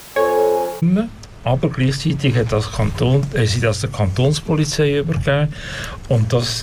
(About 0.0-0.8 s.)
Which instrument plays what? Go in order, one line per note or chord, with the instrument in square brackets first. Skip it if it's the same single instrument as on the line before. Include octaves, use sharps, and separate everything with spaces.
[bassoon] F2 [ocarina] A4 [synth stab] C#5 [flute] G#5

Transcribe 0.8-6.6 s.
mehr. Aber gleichzeitig hat das Kanton, äh, sie das der Kantonspolizei übergeben. Und das